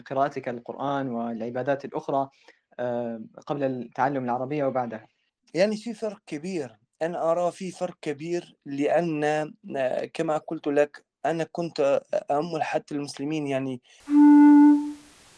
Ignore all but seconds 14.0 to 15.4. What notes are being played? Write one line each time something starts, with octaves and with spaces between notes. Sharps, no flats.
D4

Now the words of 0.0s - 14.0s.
قراءتك القرآن والعبادات الأخرى آه قبل تعلم العربية وبعدها. يعني في فرق كبير. أنا أرى في فرق كبير لأن آه، كما قلت لك أنا كنت أمل حتى المسلمين يعني